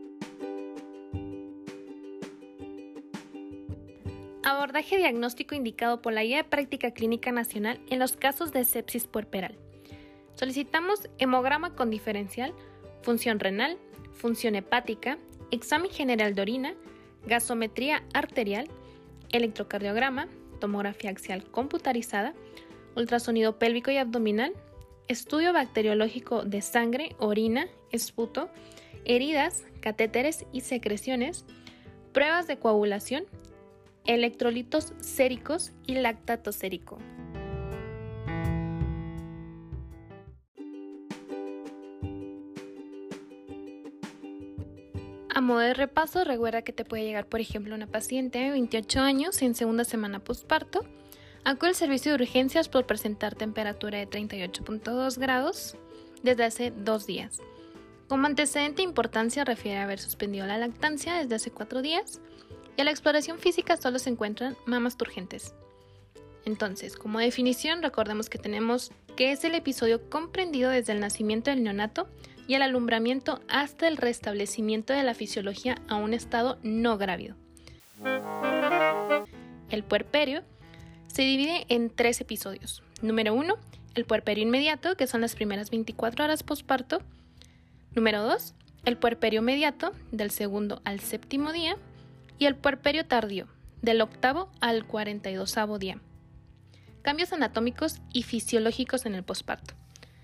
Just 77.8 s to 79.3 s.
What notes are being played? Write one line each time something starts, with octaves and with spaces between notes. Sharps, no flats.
G#2
C4
D#3
C4 D4
D#4
D4
D#3 F4
D#4
G#3
D4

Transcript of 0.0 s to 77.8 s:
Abordaje diagnóstico indicado por la Guía de Práctica Clínica Nacional en los casos de sepsis puerperal. Solicitamos hemograma con diferencial, función renal, función hepática, examen general de orina, gasometría arterial, electrocardiograma, tomografía axial computarizada, ultrasonido pélvico y abdominal, estudio bacteriológico de sangre, orina, esputo, heridas, catéteres y secreciones, pruebas de coagulación, electrolitos séricos y lactato sérico. A modo de repaso, recuerda que te puede llegar, por ejemplo, una paciente de 28 años en segunda semana postparto Acude al servicio de urgencias por presentar temperatura de 38.2 grados desde hace dos días. Como antecedente importancia refiere a haber suspendido la lactancia desde hace cuatro días y a la exploración física solo se encuentran mamas turgentes. Entonces, como definición, recordemos que tenemos que es el episodio comprendido desde el nacimiento del neonato y el alumbramiento hasta el restablecimiento de la fisiología a un estado no grávido.